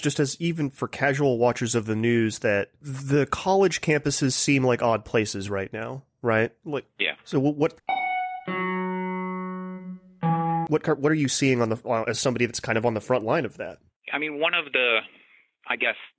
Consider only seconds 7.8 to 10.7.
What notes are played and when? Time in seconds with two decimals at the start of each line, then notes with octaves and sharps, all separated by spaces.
7.89 F#5
8.48 F#3
10.23 E3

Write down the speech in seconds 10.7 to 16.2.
what what are you seeing on the as somebody that's kind of on the front line of that? I mean, one of the, I guess,